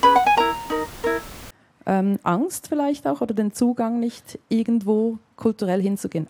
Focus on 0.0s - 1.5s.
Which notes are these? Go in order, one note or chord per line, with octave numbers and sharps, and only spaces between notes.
C#4 G#4 B4 B5
F#5
G#5
E4 A#4 A#5
D#4 A#4
E4 A#4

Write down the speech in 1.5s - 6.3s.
ähm, Angst vielleicht auch oder den Zugang nicht irgendwo kulturell hinzugehen.